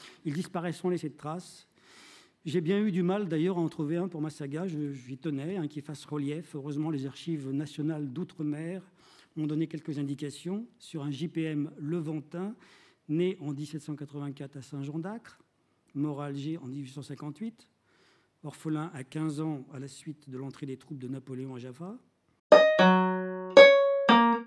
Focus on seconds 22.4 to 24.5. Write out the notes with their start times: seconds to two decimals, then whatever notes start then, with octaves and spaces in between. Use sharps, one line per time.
22.52 D#5
22.79 F#3
23.57 C#5
24.09 A#3